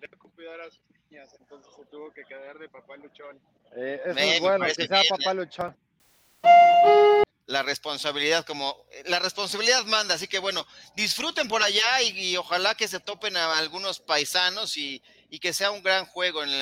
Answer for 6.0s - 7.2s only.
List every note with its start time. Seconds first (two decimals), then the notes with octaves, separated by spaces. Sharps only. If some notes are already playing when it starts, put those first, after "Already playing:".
6.44 F5
6.84 G#4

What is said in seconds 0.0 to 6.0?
Le tocó cuidar a sus niñas, entonces se tuvo que quedar de papá luchón. Eh, eso Me, es bueno, que sea papá luchón.